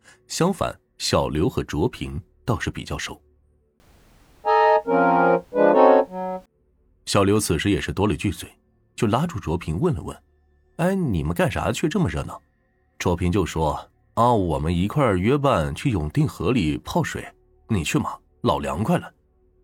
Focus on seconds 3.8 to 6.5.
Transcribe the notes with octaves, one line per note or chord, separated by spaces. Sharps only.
A4 D#5 G#5 A#5
F3 C4 C#4 A#4
F3 G#3 D4 B4
C4 C#4 D#4 F#4 A4 C#5
F#3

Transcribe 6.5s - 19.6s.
小刘此时也是多了句嘴，就拉住卓平问了问：“哎，你们干啥去这么热闹？”卓平就说：“啊，我们一块约伴去永定河里泡水，你去吗？老凉快了。”